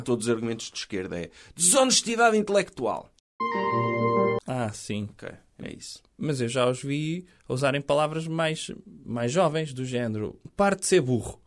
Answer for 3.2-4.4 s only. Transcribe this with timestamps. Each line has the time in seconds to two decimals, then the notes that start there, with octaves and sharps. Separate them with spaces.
3.40 A#3 C6
3.52 G3 A#5
3.63 C6
3.71 A#2
3.86 A#2
4.01 A#3
4.16 G3